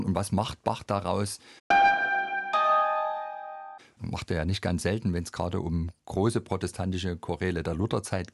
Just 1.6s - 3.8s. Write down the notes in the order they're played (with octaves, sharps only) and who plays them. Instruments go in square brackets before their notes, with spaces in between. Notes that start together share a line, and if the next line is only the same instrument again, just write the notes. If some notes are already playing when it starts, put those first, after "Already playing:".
[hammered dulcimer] G5
[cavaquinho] D#5 G#5 A5